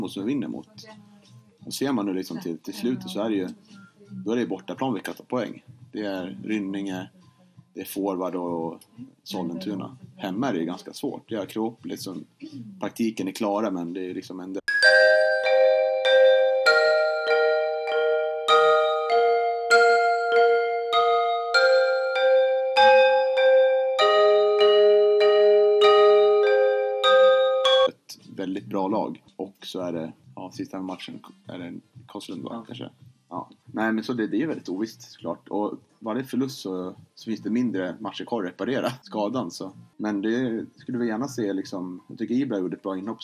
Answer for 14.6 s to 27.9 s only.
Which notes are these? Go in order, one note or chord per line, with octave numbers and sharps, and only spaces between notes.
G#6
C5 D#5 G5 G6
C5 D#5 G5
C5 D#5 G5
A#4 D#5 G5 F6
A#4 D#5 G5
A#4 D#5 G5
A#4 D#5 G5 D#6
A#4 F5
A#4 F5 F6
A#4 F5
A#4 F5 D#6
C5 G5 F6
C5 G5
C5 G5 G#5
C5 G5
G#4 D#5 G5 D#6
G#4 D#5 G5
G#4 D#5 G5
G#4 D#5 G5 D#6
C5 G5
C5 G5 D#6
C5 G5 C#6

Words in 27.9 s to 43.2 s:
ett väldigt bra lag. Och så är det, ja sista matchen är det Karlslund va, kanske. Ja. Nej men så det, det är väldigt ovisst såklart. Och varje förlust så, så finns det mindre matcher kvar att reparera skadan. Så. Men det skulle vi gärna se liksom. Jag tycker Ibra gjorde ett bra inhopp